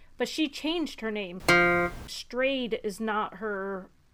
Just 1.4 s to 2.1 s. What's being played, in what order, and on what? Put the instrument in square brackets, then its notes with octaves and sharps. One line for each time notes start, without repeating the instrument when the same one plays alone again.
[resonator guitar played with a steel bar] F3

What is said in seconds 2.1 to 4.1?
Strayed is not her